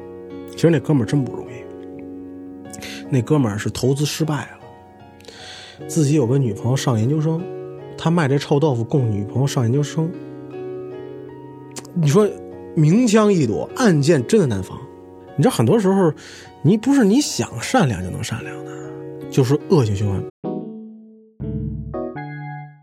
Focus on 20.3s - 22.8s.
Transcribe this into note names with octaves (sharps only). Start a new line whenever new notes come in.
E3 G3 G#3 B3 D#4 F#4
A3
C2 G#2 D3 D#3 A3
B3 E4 F#4 C#5 D#5
D3 F#5 G#5 G#6 C7